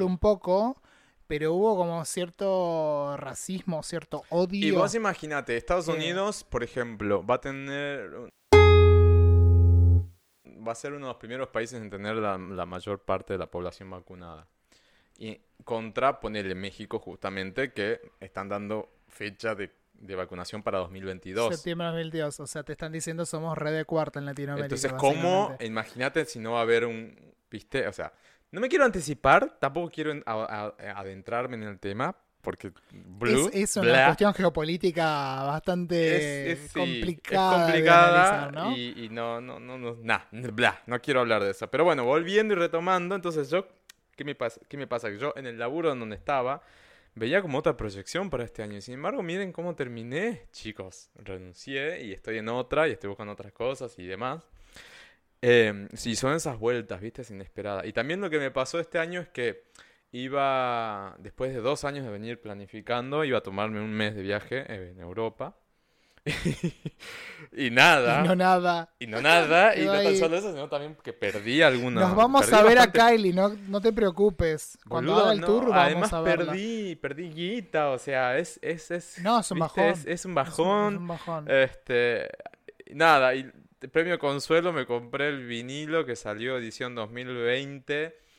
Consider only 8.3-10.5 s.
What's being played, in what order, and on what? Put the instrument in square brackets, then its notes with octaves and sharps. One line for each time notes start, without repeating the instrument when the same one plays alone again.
[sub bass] F2 [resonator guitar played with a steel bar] G#4